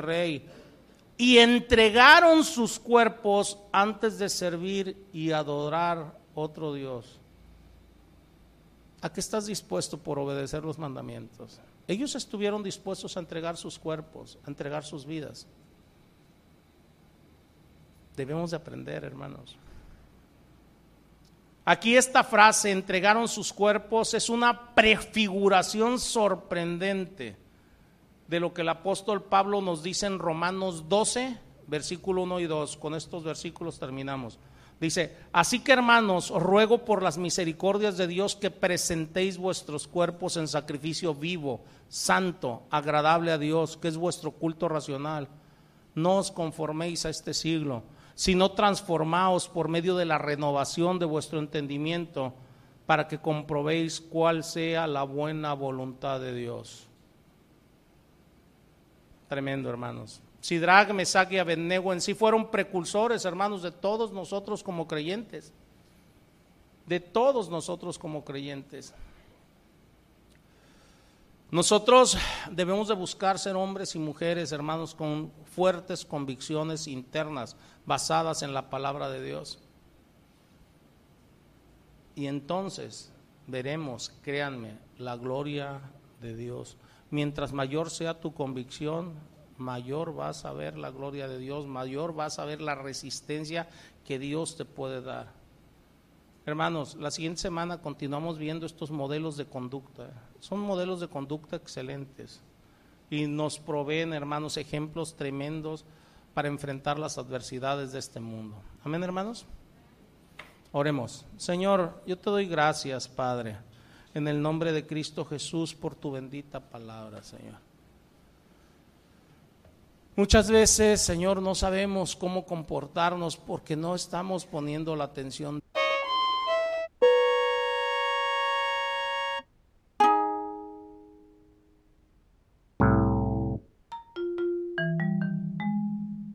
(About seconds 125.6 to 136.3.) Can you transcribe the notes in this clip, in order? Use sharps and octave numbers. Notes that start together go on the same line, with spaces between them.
C#5 D#5
C6
E5
B4 C#5 A#5 C#6
D#4 G#4
C2 A2
A#5
F4
F4
E3
G3
D#3
G#3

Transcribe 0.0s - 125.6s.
rey y entregaron sus cuerpos antes de servir y adorar otro Dios. ¿A qué estás dispuesto por obedecer los mandamientos? Ellos estuvieron dispuestos a entregar sus cuerpos, a entregar sus vidas. Debemos de aprender, hermanos. Aquí esta frase, entregaron sus cuerpos, es una prefiguración sorprendente de lo que el apóstol Pablo nos dice en Romanos 12, versículo 1 y 2. Con estos versículos terminamos. Dice, así que hermanos, os ruego por las misericordias de Dios que presentéis vuestros cuerpos en sacrificio vivo, santo, agradable a Dios, que es vuestro culto racional. No os conforméis a este siglo, sino transformaos por medio de la renovación de vuestro entendimiento, para que comprobéis cuál sea la buena voluntad de Dios Tremendo, hermanos. Sidrag, Mesach y Abednego en sí fueron precursores, hermanos, de todos nosotros como creyentes. De todos nosotros como creyentes. Nosotros debemos de buscar ser hombres y mujeres, hermanos, con fuertes convicciones internas basadas en la palabra de Dios. Y entonces veremos, créanme, la gloria de Dios. Mientras mayor sea tu convicción, mayor vas a ver la gloria de Dios, mayor vas a ver la resistencia que Dios te puede dar. Hermanos, la siguiente semana continuamos viendo estos modelos de conducta. Son modelos de conducta excelentes y nos proveen, hermanos, ejemplos tremendos para enfrentar las adversidades de este mundo. Amén, hermanos. Oremos. Señor, yo te doy gracias, Padre, en el nombre de Cristo Jesús por tu bendita palabra, Señor. Muchas veces, Señor, no sabemos cómo comportarnos porque no estamos poniendo la atención